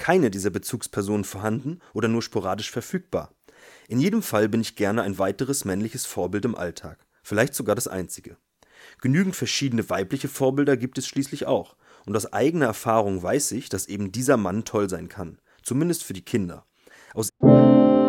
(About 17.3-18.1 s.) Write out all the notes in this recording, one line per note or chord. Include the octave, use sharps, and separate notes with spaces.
C3 A3 C4 D4 G4 D5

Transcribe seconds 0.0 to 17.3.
keine dieser Bezugspersonen vorhanden oder nur sporadisch verfügbar. In jedem Fall bin ich gerne ein weiteres männliches Vorbild im Alltag, vielleicht sogar das einzige. Genügend verschiedene weibliche Vorbilder gibt es schließlich auch, und aus eigener Erfahrung weiß ich, dass eben dieser Mann toll sein kann, zumindest für die Kinder. Aus